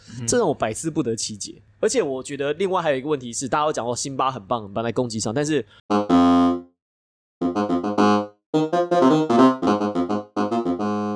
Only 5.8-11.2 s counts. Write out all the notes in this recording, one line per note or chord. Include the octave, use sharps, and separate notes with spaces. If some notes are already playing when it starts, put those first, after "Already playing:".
G#2
F2
F2
G#2
F2
G#2
G#2
D#3
F3
F3
C3
D#3
A#2
C3
F2
G#2
G#2
F2
G#2
G#2
A#2
F2
G#2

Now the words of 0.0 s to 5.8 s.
这让我百思不得其解。而且我觉得另外还有一个问题是，大家都讲过辛巴很棒很棒在攻击上，但是